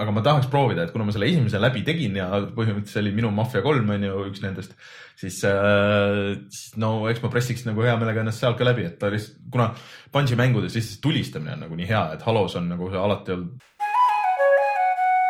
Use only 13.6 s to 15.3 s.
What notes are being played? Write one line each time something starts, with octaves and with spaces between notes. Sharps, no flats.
G#5
B5
G#5
F#5
C#5
G#5
F#5
F#5